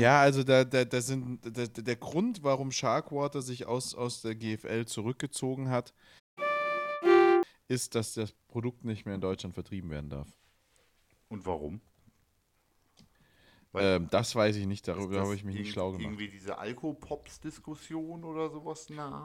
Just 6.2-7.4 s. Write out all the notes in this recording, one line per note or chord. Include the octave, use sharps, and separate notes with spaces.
D5
F4 G4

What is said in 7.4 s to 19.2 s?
ist, dass das Produkt nicht mehr in Deutschland vertrieben werden darf. Und warum? Ähm, das weiß ich nicht, darüber habe ich mich nicht schlau gemacht. Irgendwie diese Alkopops-Diskussion oder sowas na.